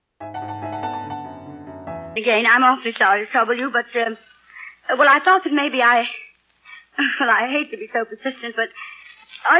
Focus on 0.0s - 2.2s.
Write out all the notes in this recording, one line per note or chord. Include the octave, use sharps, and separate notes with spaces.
G#2 E5 G#5
F#5 A5
G#2
F#5 A5
G#2 E5 G#5
F#5 A5
B3 F#5 A5
A5
D3
F#5 A5
F#2
D3
F#2
E2 E5 G#5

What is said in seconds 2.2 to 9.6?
again. I'm awfully sorry to trouble you, but, um, well, I thought that maybe I. Well, I hate to be so persistent, but are